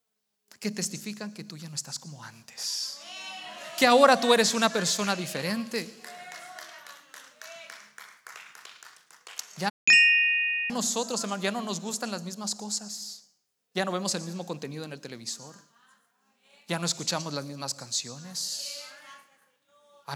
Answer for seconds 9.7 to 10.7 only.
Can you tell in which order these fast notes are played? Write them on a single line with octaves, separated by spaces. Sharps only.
D#7 A#6 F7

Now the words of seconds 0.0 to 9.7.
que testifican que tú ya no estás como antes. Que ahora tú eres una persona diferente. Ya